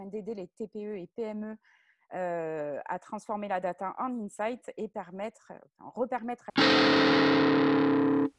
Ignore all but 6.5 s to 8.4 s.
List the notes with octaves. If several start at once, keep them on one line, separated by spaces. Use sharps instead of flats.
C#4 D#4 A4 C5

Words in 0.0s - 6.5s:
d'aider les TPE et PME euh, à transformer la data en insight et permettre, repermettre